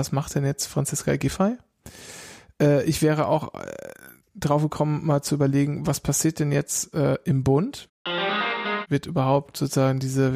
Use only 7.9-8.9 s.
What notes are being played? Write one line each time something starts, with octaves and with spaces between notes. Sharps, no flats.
F3
G3
G#3
A#3
G#3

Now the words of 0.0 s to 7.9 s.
was macht denn jetzt Franziska Giffey? Äh, ich wäre auch äh, drauf gekommen, mal zu überlegen, was passiert denn jetzt äh, im Bund?